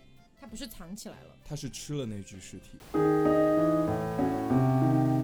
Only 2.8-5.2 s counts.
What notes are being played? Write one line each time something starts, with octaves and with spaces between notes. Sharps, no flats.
D#3 G#4
D#4
E3
A2
C#4 F#4
C3
D#3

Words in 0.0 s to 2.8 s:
他不是藏起来了，他是吃了那具尸体。